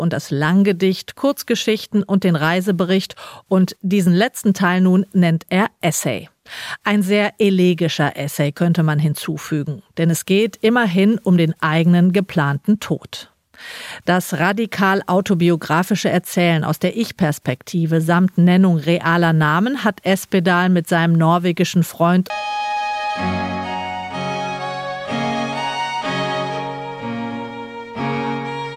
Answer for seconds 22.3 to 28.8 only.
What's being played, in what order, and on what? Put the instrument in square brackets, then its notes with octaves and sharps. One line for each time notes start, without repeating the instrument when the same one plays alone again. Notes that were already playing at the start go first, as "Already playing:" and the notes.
Already playing: [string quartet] D#5 G#5
F#2 F#3 A#3 C#4
F#5 A#5
C#3 F#3 C#4 D#5 G#5
C#5 F#5
C#3 A#3 C#4 D#5 G#5
F#5 A#5
C#3 F#3 C#4 D#5 G#5
A#4
A#2 A#3 C#4
C#3 A#3 C#4 A#4
A#4